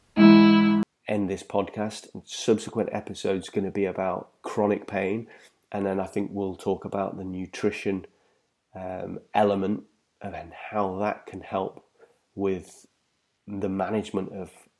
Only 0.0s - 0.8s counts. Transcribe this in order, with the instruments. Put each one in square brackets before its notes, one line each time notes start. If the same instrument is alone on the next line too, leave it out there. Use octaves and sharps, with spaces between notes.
[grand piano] G#2 E3 G#3 [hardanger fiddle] E4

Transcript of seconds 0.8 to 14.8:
end this podcast. Subsequent episodes going to be about chronic pain. And then I think we'll talk about the nutrition um, element and how that can help with the management of